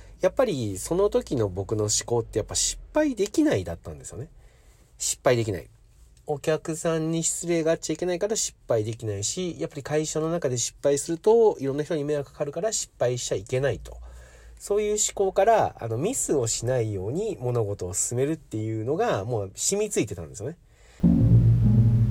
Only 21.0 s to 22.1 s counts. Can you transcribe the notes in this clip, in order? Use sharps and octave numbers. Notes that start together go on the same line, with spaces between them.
D2 F3 A#3 C#4
A1 A#2
G#1 A#2 G#3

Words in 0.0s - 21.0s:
やっぱりその時の僕の思考ってやっぱ失敗できないだったんですよね。失敗できない。お客さんに失礼があっちゃいけないから失敗できないし、やっぱり会社の中で失敗するといろんな人に迷惑かかるから失敗しちゃいけないと。そういう思考から、あの、ミスをしないように物事を進めるっていうのがもう染みついてたんですよね。